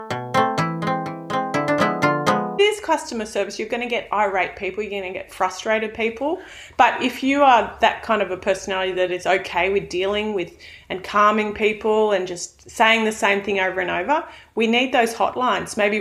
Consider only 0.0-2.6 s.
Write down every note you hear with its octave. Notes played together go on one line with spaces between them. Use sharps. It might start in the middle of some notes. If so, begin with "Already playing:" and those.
Already playing: A3
B2
A3 C4
E3 E4
G#3 C4
E3
G#3 C4
D3 E4
D4
F3 G#3 B3 E4
D3 F4
F3 G#3 B3